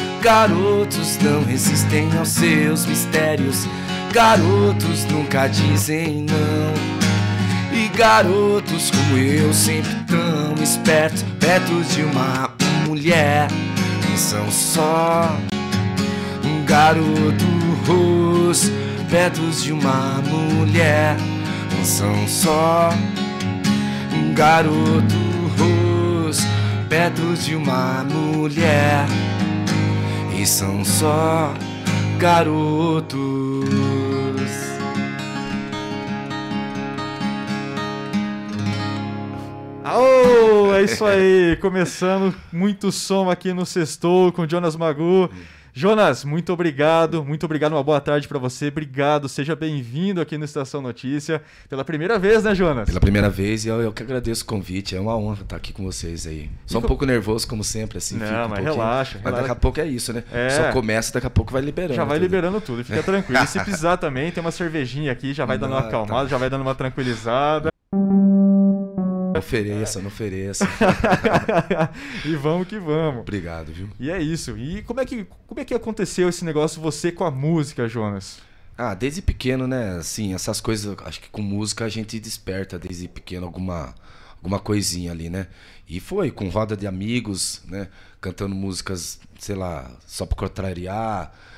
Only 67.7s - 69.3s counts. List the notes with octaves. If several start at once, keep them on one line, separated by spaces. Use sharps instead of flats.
G3
G3
F#3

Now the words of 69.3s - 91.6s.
Não ofereça, não ofereça. e vamos que vamos. Obrigado, viu? E é isso. E como é que, como é que aconteceu esse negócio, você com a música, Jonas? Ah, desde pequeno, né? Assim, essas coisas, acho que com música a gente desperta desde pequeno alguma alguma coisinha ali, né? E foi, com roda de amigos, né? Cantando músicas, sei lá, só pra contrariar,